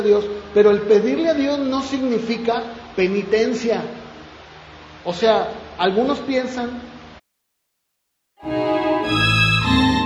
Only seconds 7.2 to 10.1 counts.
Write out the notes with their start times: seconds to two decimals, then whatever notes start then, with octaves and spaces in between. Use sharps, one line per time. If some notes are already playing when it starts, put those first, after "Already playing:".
8.42 D#4 E4 F#4 G#4
9.06 A1 D#6 E6 G#6
9.63 D#2 G#2 C4 A5 C6 A#6